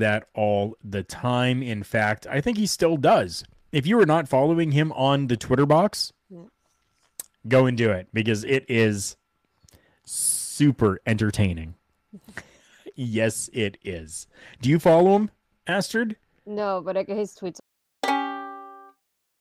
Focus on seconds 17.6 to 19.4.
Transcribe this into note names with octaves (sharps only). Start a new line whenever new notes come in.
C#4 G4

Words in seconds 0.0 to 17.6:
that all the time. In fact, I think he still does. If you are not following him on the Twitter box, go and do it because it is super entertaining. yes, it is. Do you follow him, Astrid? No, but I get his tweets